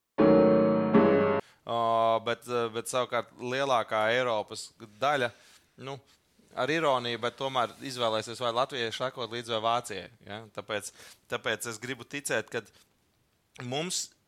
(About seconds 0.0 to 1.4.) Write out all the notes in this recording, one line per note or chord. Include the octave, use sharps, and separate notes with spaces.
G#2 D#3 F#3 A3 C#4
G2 E3 G#3 C#4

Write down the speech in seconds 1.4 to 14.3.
Uh, bet, bet savukārt lielākā Eiropas daļa. Nu, Ar ironiju, bet tomēr izvēlēsies vai Latvijai sakot līdz vai Vācijai. Ja? Tāpēc, tāpēc es gribu ticēt, ka mums